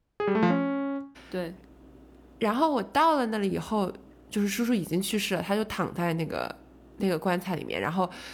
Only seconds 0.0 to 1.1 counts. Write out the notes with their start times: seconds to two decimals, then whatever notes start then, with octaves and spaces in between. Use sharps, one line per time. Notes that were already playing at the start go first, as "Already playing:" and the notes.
0.20 G#4
0.27 G3
0.35 A3
0.43 F3
0.50 C#4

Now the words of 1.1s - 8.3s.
对。然后我到了那里以后，就是叔叔已经去世了，他就躺在那个那个棺材里面，然后